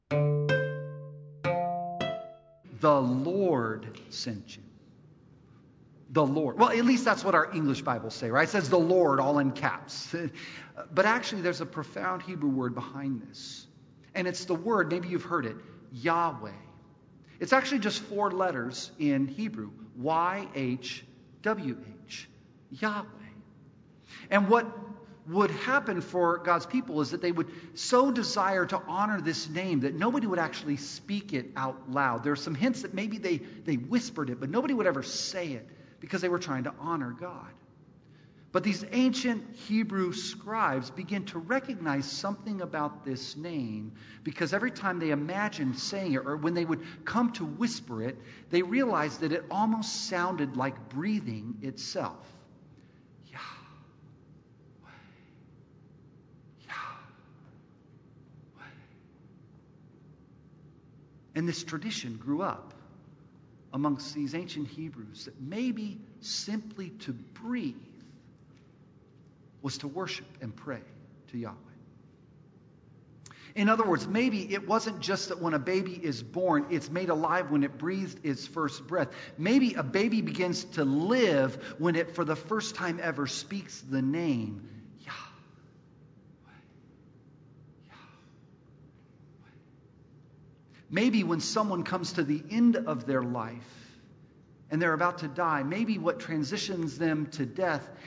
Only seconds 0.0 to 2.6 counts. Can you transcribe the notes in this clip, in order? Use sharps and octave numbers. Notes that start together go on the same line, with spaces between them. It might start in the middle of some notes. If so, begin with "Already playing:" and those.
D3
C5
F3
E5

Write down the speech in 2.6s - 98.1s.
the Lord sent you the Lord. Well, at least that's what our English Bibles say, right? It says the Lord all in caps. But actually, there's a profound Hebrew word behind this. And it's the word, maybe you've heard it, Yahweh. It's actually just four letters in Hebrew Y H W H. Yahweh. And what would happen for God's people is that they would so desire to honor this name that nobody would actually speak it out loud. There are some hints that maybe they, they whispered it, but nobody would ever say it because they were trying to honor God. But these ancient Hebrew scribes begin to recognize something about this name because every time they imagined saying it, or when they would come to whisper it, they realized that it almost sounded like breathing itself. Yahweh. Yahweh. And this tradition grew up amongst these ancient Hebrews that maybe simply to breathe was to worship and pray to Yahweh. In other words, maybe it wasn't just that when a baby is born, it's made alive when it breathed its first breath. Maybe a baby begins to live when it, for the first time ever, speaks the name Yahweh. Yahweh. Maybe when someone comes to the end of their life, and they're about to die, maybe what transitions them to death